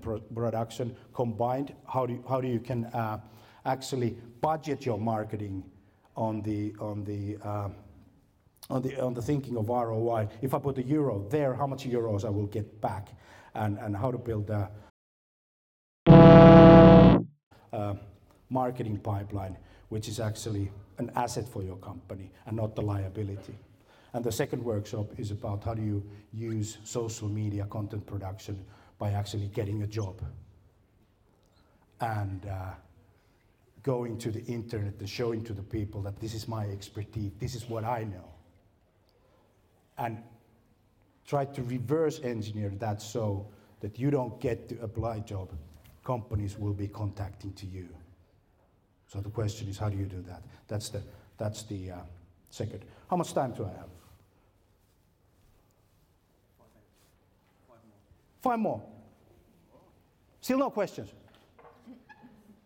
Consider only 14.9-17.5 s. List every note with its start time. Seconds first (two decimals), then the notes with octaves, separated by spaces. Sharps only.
16.09 A#1 D3 E3 F#3